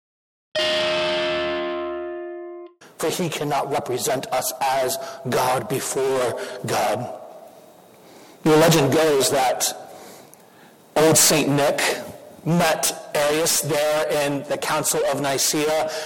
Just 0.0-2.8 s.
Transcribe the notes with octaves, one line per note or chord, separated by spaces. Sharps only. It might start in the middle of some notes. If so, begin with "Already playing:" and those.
F4 D#5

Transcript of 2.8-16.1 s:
for he cannot represent us as God before God. The legend goes that old St. Nick, met Arius there in the Council of Nicaea,